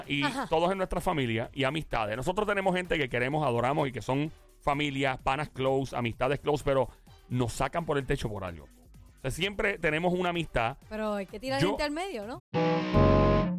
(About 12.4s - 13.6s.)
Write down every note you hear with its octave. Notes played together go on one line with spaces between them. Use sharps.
E3 F#3 D#4
F#1 C#2 G#3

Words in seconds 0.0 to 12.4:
Y Ajá. todos en nuestra familia y amistades. Nosotros tenemos gente que queremos, adoramos y que son familias, panas close, amistades close, pero nos sacan por el techo por algo. Siempre tenemos una amistad. Pero hay que tirar Yo- gente al medio, ¿no?